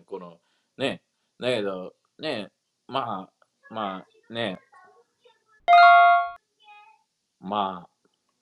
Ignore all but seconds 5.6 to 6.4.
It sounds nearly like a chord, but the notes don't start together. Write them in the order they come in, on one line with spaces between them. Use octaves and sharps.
F5 D#6 F6 C#6